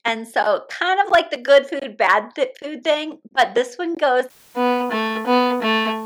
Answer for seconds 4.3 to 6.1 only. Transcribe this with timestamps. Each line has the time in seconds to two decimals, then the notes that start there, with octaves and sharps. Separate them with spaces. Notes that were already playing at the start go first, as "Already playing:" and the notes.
4.56 B3
4.92 A3
5.26 B3
5.62 A3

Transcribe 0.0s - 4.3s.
And so, kind of like the good food, bad food thing, but this one goes